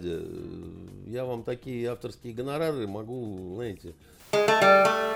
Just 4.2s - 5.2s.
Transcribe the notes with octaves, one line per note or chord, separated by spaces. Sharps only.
G#3
A3
G3
A3